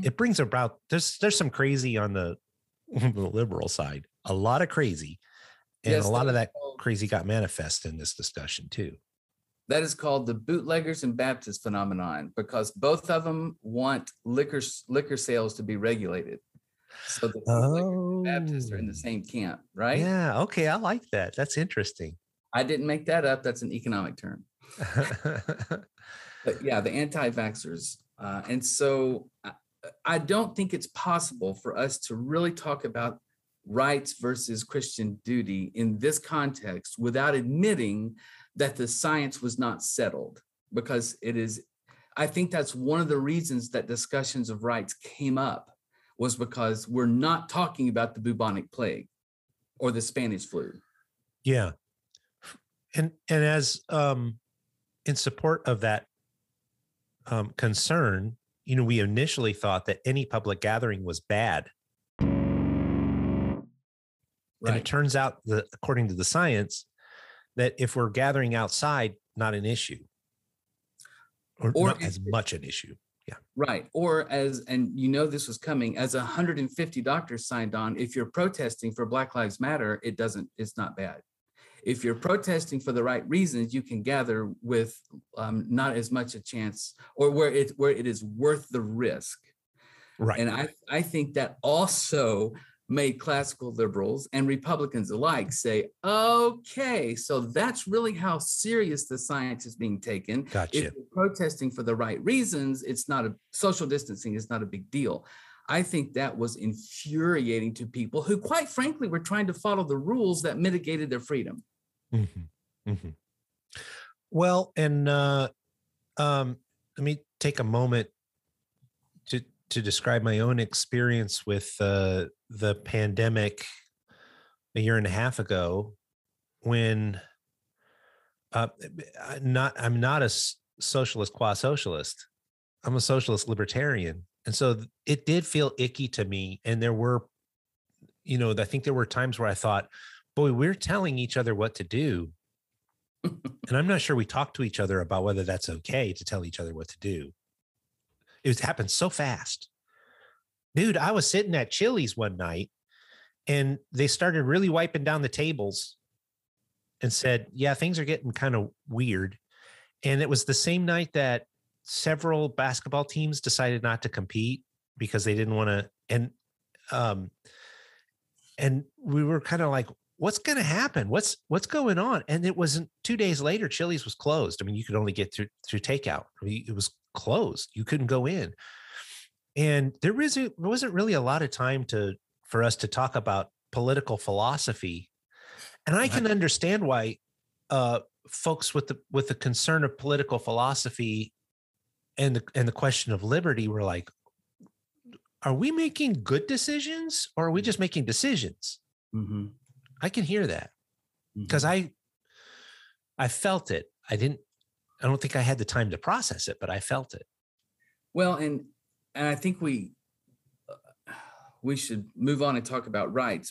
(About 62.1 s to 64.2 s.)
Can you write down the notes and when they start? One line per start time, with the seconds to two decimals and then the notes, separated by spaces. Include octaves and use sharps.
62.21 C#2 F#2 A#2